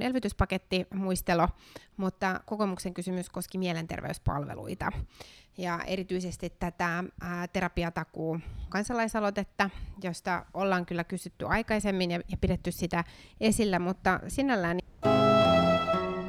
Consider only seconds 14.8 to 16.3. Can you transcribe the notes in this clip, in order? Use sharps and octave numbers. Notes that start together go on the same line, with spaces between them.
G#2 C3 G#4 E5
F2 G#2
F#3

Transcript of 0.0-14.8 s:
elvytyspaketti muistelo, mutta kokoomuksen kysymys koski mielenterveyspalveluita ja erityisesti tätä ää, terapiatakuu kansalaisaloitetta, josta ollaan kyllä kysytty aikaisemmin ja, ja pidetty sitä esillä, mutta sinällään